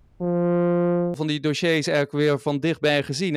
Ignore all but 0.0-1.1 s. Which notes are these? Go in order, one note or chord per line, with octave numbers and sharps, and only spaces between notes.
F3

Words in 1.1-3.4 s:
van die dossiers eigenlijk weer van dichtbij gezien.